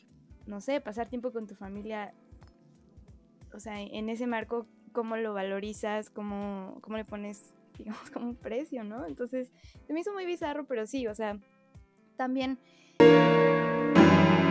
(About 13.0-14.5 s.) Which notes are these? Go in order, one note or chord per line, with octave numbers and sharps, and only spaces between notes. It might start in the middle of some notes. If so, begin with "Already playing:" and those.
Already playing: E3 A#3 D4 A#4 C#5
F#2 E3 G3